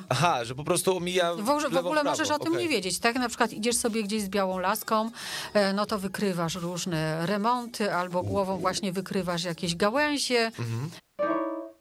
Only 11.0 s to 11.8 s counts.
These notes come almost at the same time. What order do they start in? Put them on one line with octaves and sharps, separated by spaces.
D5 D#4 E4 C#5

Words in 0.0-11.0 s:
To, aha, że po prostu omija. W, w, w ogóle możesz o tym okay. nie wiedzieć. Tak, na przykład idziesz sobie gdzieś z białą laską, e, no to wykrywasz różne remonty, albo głową właśnie wykrywasz jakieś gałęzie, mhm.